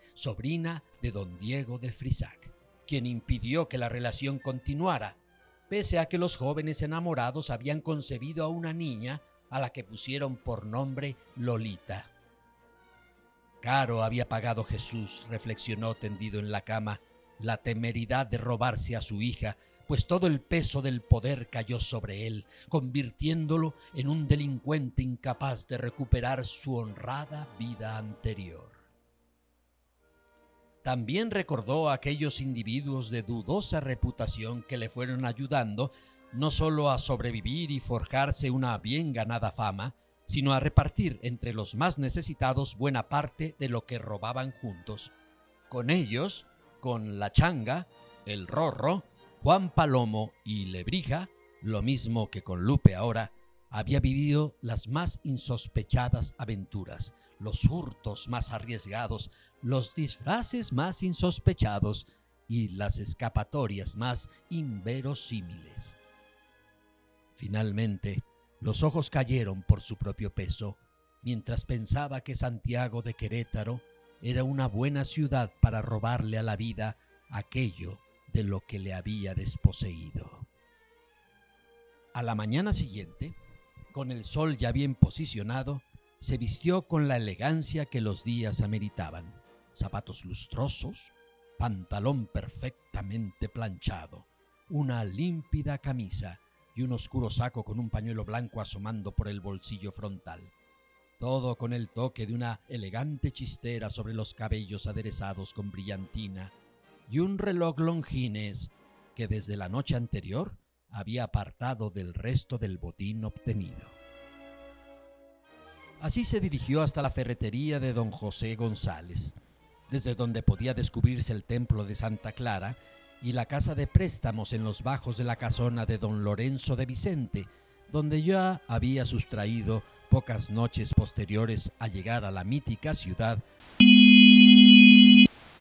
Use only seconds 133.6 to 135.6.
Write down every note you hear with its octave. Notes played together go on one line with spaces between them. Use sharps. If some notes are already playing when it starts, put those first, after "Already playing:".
G#3 B3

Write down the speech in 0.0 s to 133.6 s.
sobrina de don Diego de Frisac, quien impidió que la relación continuara, pese a que los jóvenes enamorados habían concebido a una niña a la que pusieron por nombre Lolita. Caro había pagado Jesús, reflexionó tendido en la cama, la temeridad de robarse a su hija, pues todo el peso del poder cayó sobre él, convirtiéndolo en un delincuente incapaz de recuperar su honrada vida anterior. También recordó a aquellos individuos de dudosa reputación que le fueron ayudando no solo a sobrevivir y forjarse una bien ganada fama, sino a repartir entre los más necesitados buena parte de lo que robaban juntos. Con ellos, con la changa, el rorro, Juan Palomo y Lebrija, lo mismo que con Lupe ahora, había vivido las más insospechadas aventuras, los hurtos más arriesgados, los disfraces más insospechados y las escapatorias más inverosímiles. Finalmente, los ojos cayeron por su propio peso, mientras pensaba que Santiago de Querétaro era una buena ciudad para robarle a la vida aquello de lo que le había desposeído. A la mañana siguiente, con el sol ya bien posicionado, se vistió con la elegancia que los días ameritaban. Zapatos lustrosos, pantalón perfectamente planchado, una límpida camisa y un oscuro saco con un pañuelo blanco asomando por el bolsillo frontal. Todo con el toque de una elegante chistera sobre los cabellos aderezados con brillantina y un reloj longines que desde la noche anterior había apartado del resto del botín obtenido. Así se dirigió hasta la ferretería de don José González, desde donde podía descubrirse el templo de Santa Clara y la casa de préstamos en los bajos de la casona de don Lorenzo de Vicente, donde ya había sustraído pocas noches posteriores a llegar a la mítica ciudad